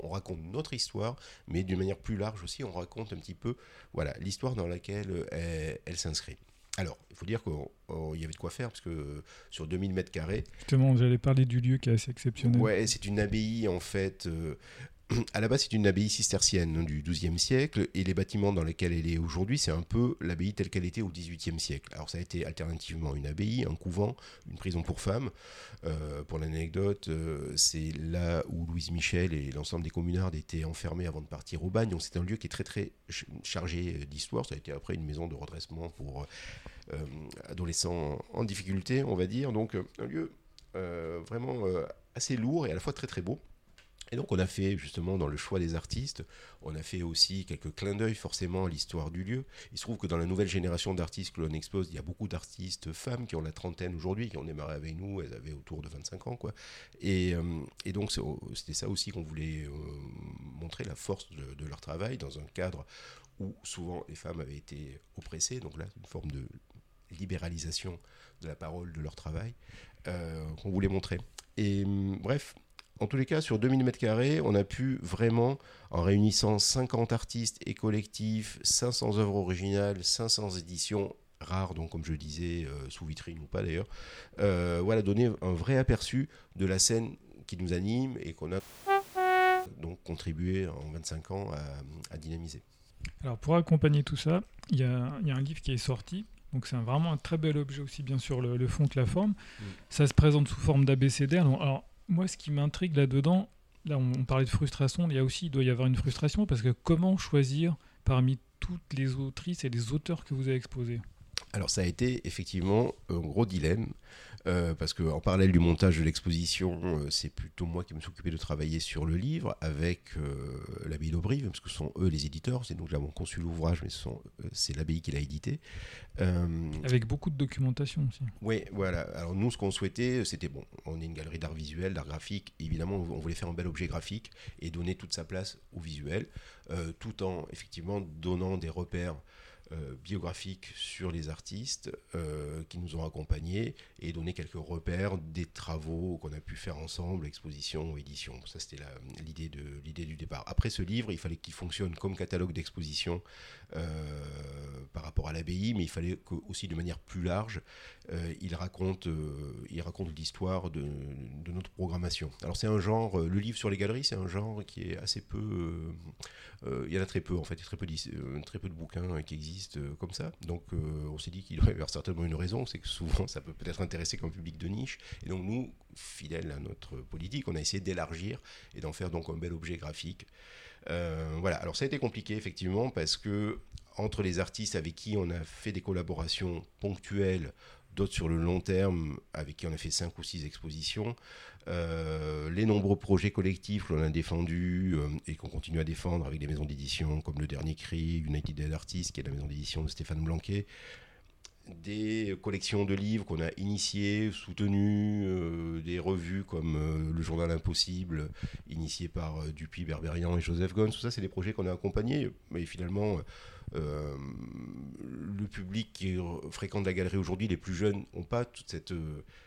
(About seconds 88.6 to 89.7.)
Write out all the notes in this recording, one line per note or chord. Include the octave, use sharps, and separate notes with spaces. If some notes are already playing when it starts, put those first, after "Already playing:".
G4
F#4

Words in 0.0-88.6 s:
On raconte notre histoire, mais d'une manière plus large aussi, on raconte un petit peu voilà l'histoire dans laquelle elle s'inscrit. Alors, il faut dire qu'il y avait de quoi faire, parce que sur 2000 mètres carrés... Justement, j'allais parler du lieu qui est assez exceptionnel. Ouais, c'est une abbaye, en fait, euh, à la base, c'est une abbaye cistercienne hein, du XIIe siècle, et les bâtiments dans lesquels elle est aujourd'hui, c'est un peu l'abbaye telle qu'elle était au XVIIIe siècle. Alors, ça a été alternativement une abbaye, un couvent, une prison pour femmes. Euh, pour l'anecdote, euh, c'est là où Louise Michel et l'ensemble des communards étaient enfermés avant de partir au bagne. Donc, c'est un lieu qui est très très chargé d'histoire. Ça a été après une maison de redressement pour adolescents en difficulté, on va dire. Donc, un lieu vraiment assez lourd et à la fois très très beau. Et donc on a fait justement dans le choix des artistes, on a fait aussi quelques clins d'œil forcément à l'histoire du lieu. Il se trouve que dans la nouvelle génération d'artistes que l'on expose, il y a beaucoup d'artistes femmes qui ont la trentaine aujourd'hui, qui ont démarré avec nous, elles avaient autour de 25 ans quoi. Et, euh, donc c'était ça aussi qu'on voulait euh, montrer la force de, leur travail dans un cadre où souvent les femmes avaient été oppressées. Donc là, une forme de libéralisation de la parole de leur travail euh, qu'on voulait montrer. Et hum, bref, en tous les cas, sur 2000 m2, on a pu vraiment, en réunissant 50 artistes et collectifs, 500 œuvres originales, 500 éditions rares, donc comme je disais, euh, sous vitrine ou pas d'ailleurs, euh, voilà, donner un vrai aperçu de la scène qui nous anime et qu'on a